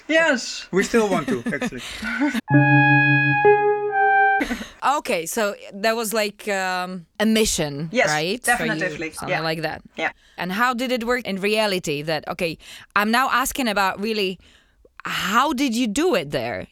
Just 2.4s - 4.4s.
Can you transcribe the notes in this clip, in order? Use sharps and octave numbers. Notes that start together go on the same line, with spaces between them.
C#3 D4 G#5
G#4
G5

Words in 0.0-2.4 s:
Yes. We still want to, actually.